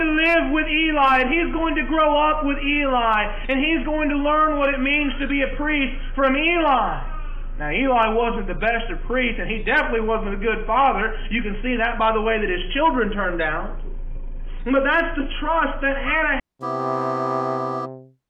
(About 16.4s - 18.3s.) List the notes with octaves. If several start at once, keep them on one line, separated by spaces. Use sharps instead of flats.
C3 B3 E4 G4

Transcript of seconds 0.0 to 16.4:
to live with Eli, and he's going to grow up with Eli, and he's going to learn what it means to be a priest from Eli. Now, Eli wasn't the best of priests, and he definitely wasn't a good father. You can see that by the way that his children turned out. But that's the trust that Hannah